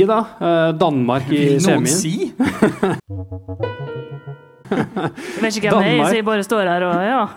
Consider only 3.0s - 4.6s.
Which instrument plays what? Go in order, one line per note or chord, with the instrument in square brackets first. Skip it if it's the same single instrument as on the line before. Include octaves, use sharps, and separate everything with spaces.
[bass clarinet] G2
F#2
F#2
F#2
A2
[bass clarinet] G#2 [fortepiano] B4
[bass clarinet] C#3
[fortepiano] A#4
[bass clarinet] C3
C#3
C#3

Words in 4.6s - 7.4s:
Jeg vet ikke hvem det er, så jeg bare står her og Ja,